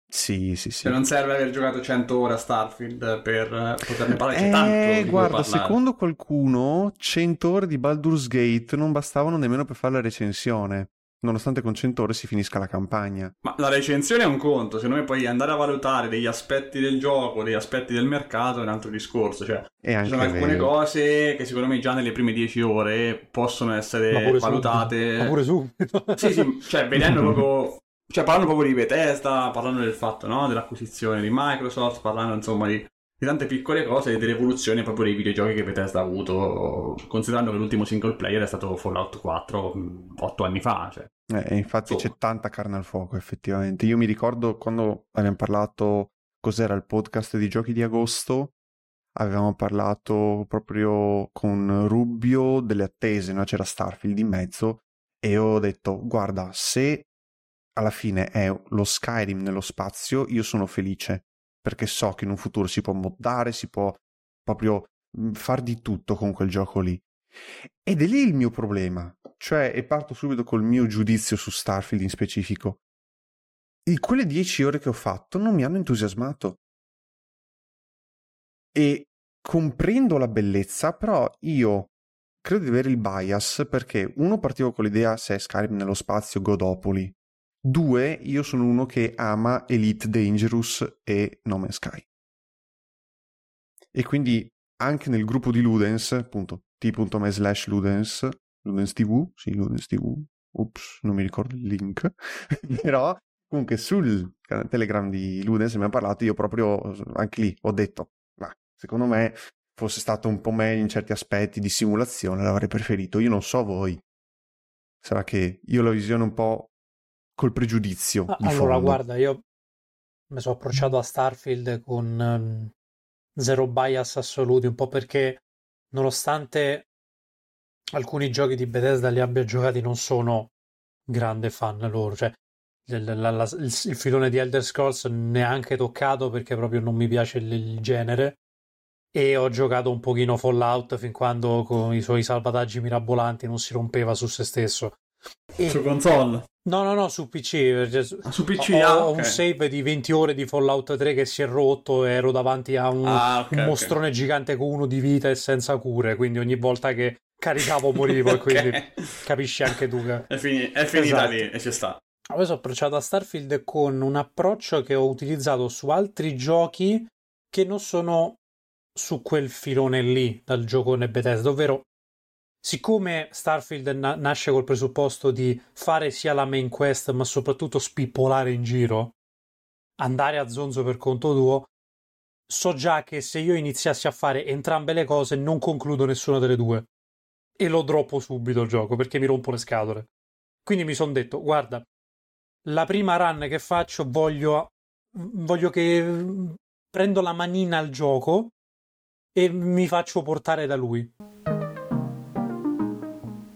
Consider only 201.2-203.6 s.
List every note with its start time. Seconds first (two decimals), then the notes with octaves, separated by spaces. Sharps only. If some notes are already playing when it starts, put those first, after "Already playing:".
Already playing: G#3
201.46 D#3 G#3 D#5
201.61 D5
201.76 C5
201.91 C3 D#3 G3 A#3
202.35 C3 D#3 G3 A#3 G4
202.50 F4
202.65 D4
202.79 A#2 G#3 D#4
203.02 D#4
203.24 A#2 G#3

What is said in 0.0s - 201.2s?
Sì, sì, sì. Cioè non serve aver giocato 100 ore a Starfield per poterne parlare. C'è eh, tanto guarda, secondo qualcuno 100 ore di Baldur's Gate non bastavano nemmeno per fare la recensione. Nonostante con 100 ore si finisca la campagna. Ma la recensione è un conto, secondo me poi andare a valutare degli aspetti del gioco, degli aspetti del mercato è un altro discorso. Cioè, ci sono alcune vero. cose che secondo me già nelle prime 10 ore possono essere valutate. Ma pure subito. sì, sì, cioè vedendo proprio cioè parlando proprio di Bethesda, parlando del fatto, no? Dell'acquisizione di Microsoft, parlando insomma di, di tante piccole cose e dell'evoluzione proprio dei videogiochi che Bethesda ha avuto, considerando che l'ultimo single player è stato Fallout 4 otto anni fa. Cioè. Eh, infatti oh. c'è tanta carne al fuoco, effettivamente. Io mi ricordo quando abbiamo parlato, cos'era il podcast di giochi di agosto, avevamo parlato proprio con Rubio delle attese, no? c'era Starfield in mezzo, e ho detto, guarda, se alla fine è lo Skyrim nello spazio, io sono felice perché so che in un futuro si può moddare, si può proprio mm, far di tutto con quel gioco lì. Ed è lì il mio problema, cioè, e parto subito col mio giudizio su Starfield in specifico. In quelle dieci ore che ho fatto non mi hanno entusiasmato. E comprendo la bellezza, però io credo di avere il bias perché uno partivo con l'idea se è Skyrim nello spazio Godopoli Due, io sono uno che ama Elite Dangerous e No Man's Sky. E quindi anche nel gruppo di Ludens, appunto, t.me slash Ludens, Ludens TV, sì, Ludens TV, ups, non mi ricordo il link, però comunque sul Telegram di Ludens abbiamo parlato, io proprio, anche lì, ho detto, ma secondo me fosse stato un po' meglio in certi aspetti di simulazione, l'avrei preferito, io non so voi. Sarà che io la visione un po' col pregiudizio. Ah, allora, fondo. guarda, io mi sono approcciato a Starfield con um, zero bias assoluti, un po' perché nonostante alcuni giochi di Bethesda li abbia giocati, non sono grande fan loro. Cioè, il, la, la, il, il, filone di Elder Scrolls neanche toccato perché proprio non mi piace il, il genere. E ho giocato un pochino Fallout fin quando con i suoi salvataggi mirabolanti non si rompeva su se stesso. E... Su console? No, no, no, su PC. Ah, su PC ho, ah, ho okay. un save di 20 ore di Fallout 3 che si è rotto e ero davanti a un, ah, okay, un mostrone okay. gigante con uno di vita e senza cure, quindi ogni volta che caricavo morivo e quindi capisci anche tu che... È, fini- è finita esatto. lì e ci sta. Io sono approcciato a Starfield con un approccio che ho utilizzato su altri giochi che non sono su quel filone lì dal gioco Bethesda, ovvero siccome Starfield na- nasce col presupposto di fare sia la main quest ma soprattutto spippolare in giro, andare a zonzo per conto tuo, so già che se io iniziassi a fare entrambe le cose non concludo nessuna delle due e lo droppo subito il gioco perché mi rompo le scatole. Quindi mi sono detto, guarda, la prima run che faccio voglio, voglio che prendo la manina al gioco e mi faccio portare da lui.